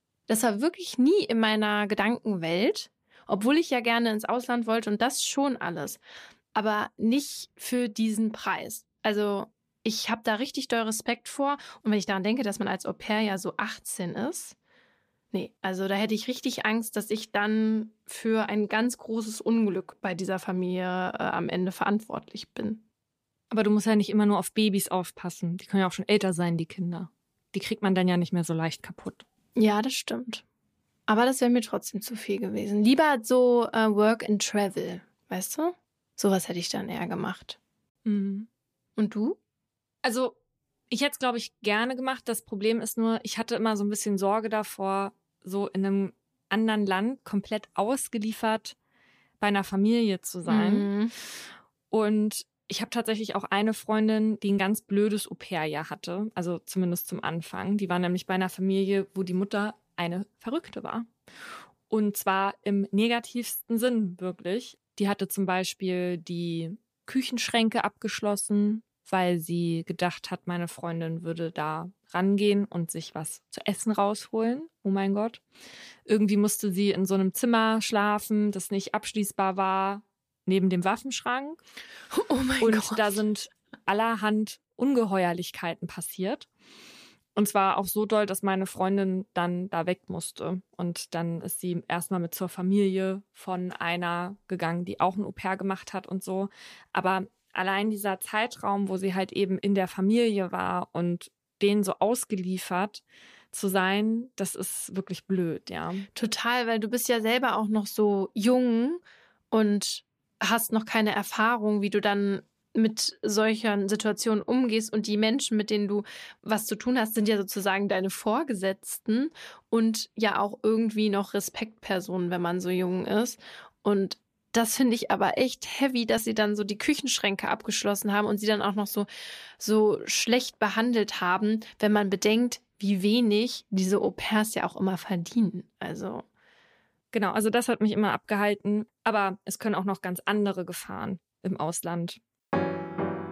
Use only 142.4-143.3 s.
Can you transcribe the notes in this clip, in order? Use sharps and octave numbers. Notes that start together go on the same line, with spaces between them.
F#2 E3 G3 C#4
F#2 E3 G3